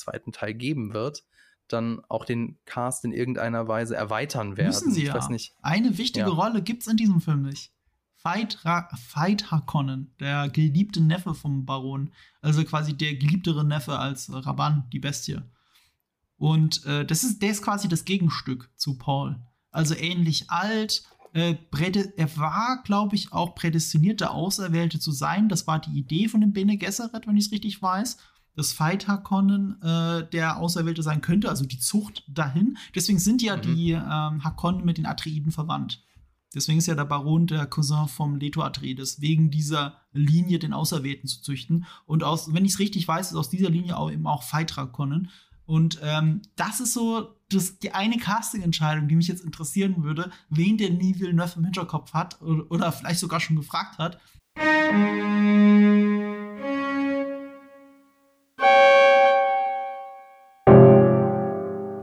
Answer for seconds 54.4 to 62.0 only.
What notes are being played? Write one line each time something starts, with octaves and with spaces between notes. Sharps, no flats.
D#4
G#3
C#4
C#5 G5
G#2 C3 F3 G4 C#5 D5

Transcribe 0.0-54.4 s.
zweiten Teil geben wird, dann auch den Cast in irgendeiner Weise erweitern werden. Müssen sie ich ja. weiß nicht. Eine wichtige ja. Rolle gibt's in diesem Film nicht. Veit, Veit Harkonnen, der geliebte Neffe vom Baron, also quasi der geliebtere Neffe als Raban, die Bestie. Und äh, das ist, der ist quasi das Gegenstück zu Paul. Also ähnlich alt. Äh, er war, glaube ich, auch prädestiniert, der Auserwählte zu sein. Das war die Idee von dem Bene Gesserit, wenn ich es richtig weiß. Dass Veit Harkonnen äh, der Auserwählte sein könnte, also die Zucht dahin. Deswegen sind ja mhm. die ähm, Harkonnen mit den Atreiden verwandt. Deswegen ist ja der Baron der Cousin vom Leto Atreides, wegen dieser Linie den Auserwählten zu züchten. Und aus, wenn ich es richtig weiß, ist aus dieser Linie auch eben auch Phaedrakonnen. Und ähm, das ist so das, die eine Casting-Entscheidung, die mich jetzt interessieren würde, wen der nie Villeneuve im Hinterkopf hat oder, oder vielleicht sogar schon gefragt hat